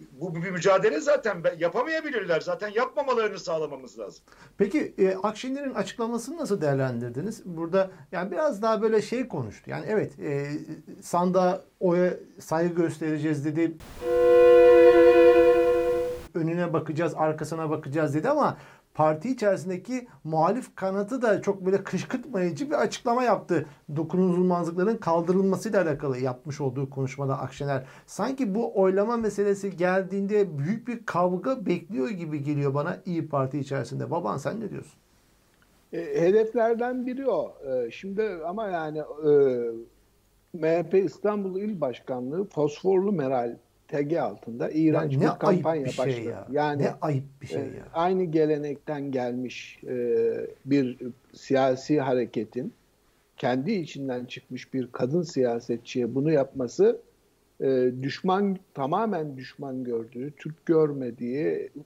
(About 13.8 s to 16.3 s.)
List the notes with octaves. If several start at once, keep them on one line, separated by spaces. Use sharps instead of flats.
F4 B4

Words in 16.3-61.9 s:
Önüne bakacağız, arkasına bakacağız dedi ama parti içerisindeki muhalif kanatı da çok böyle kışkırtmayıcı bir açıklama yaptı. Dokunulmazlıkların kaldırılmasıyla alakalı yapmış olduğu konuşmada Akşener. Sanki bu oylama meselesi geldiğinde büyük bir kavga bekliyor gibi geliyor bana İyi Parti içerisinde. Baban sen ne diyorsun? E, hedeflerden biri o. E, şimdi ama yani e, MHP İstanbul İl Başkanlığı fosforlu Meral TG altında iğrenç ya bir kampanya bir şey başladı. Ya. Yani ne ayıp bir şey e, ya. Aynı gelenekten gelmiş e, bir siyasi hareketin kendi içinden çıkmış bir kadın siyasetçiye bunu yapması e, düşman tamamen düşman gördüğü, Türk görmediği